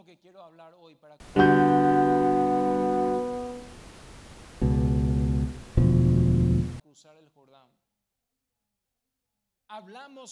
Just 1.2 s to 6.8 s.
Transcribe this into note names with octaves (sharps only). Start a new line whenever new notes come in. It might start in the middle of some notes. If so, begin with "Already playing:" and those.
D3 G3 B3 F#4 G6
C#2 B2
E1 D2 B2 F3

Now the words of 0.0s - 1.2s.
que quiero hablar hoy para